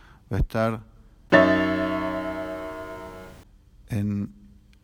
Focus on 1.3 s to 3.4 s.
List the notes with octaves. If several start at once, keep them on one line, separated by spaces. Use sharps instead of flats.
F#2 D#4 C#5 E5 A6